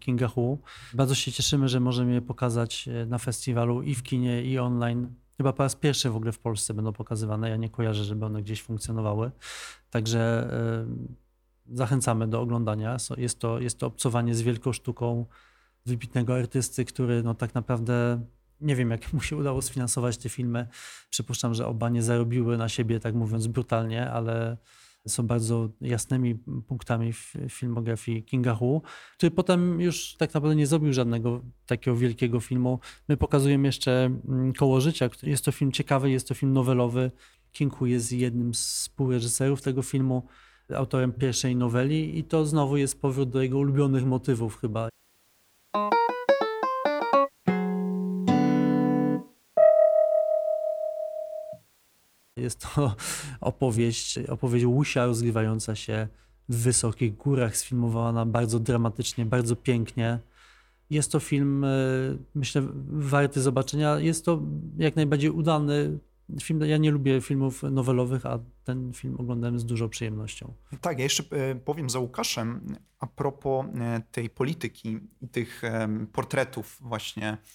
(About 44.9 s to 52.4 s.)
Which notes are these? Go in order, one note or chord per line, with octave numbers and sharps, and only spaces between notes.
G#3
A#4
B4
C#5
A4
C5
D4
A#4
C#4
F#3 G#4 C5
D3 B3
D#5 E5